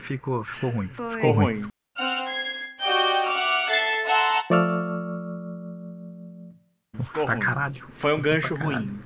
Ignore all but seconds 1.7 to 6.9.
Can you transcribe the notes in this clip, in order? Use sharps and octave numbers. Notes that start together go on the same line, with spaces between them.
C4 F#5 F6
G#6 C7
F#4 G4 D5 D#5 G5 G6
E5 F#5 D6 F6
A4 E5 A6 C7
E5 F#5 A5 A#5 C6 E6
F3 A3 D5 C#6 E6 F6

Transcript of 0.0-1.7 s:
Ficou, ficou ruim. Foi. Ficou ruim.